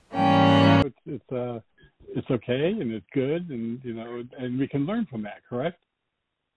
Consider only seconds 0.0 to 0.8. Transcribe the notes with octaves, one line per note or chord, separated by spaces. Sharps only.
G#2 E3 G3 A#3 C#4 G5
F#5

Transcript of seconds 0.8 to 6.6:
it's it's uh it's okay and it's good and you know and we can learn from that correct?